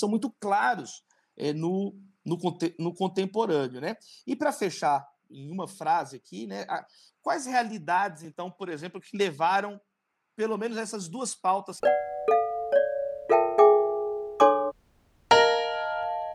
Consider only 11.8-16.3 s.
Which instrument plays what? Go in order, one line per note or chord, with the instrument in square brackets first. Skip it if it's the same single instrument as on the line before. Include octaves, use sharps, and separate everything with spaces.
[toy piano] B4 D5 F#5
A4 F5
C#5 D5
F4 A4 A#4 E5 G5 A5
G#4 E5 G5 G#5 D6
D4 A4 C#5 G#5 C6 D6
[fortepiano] A#4 [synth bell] D#5 F5 A5 [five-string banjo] A#5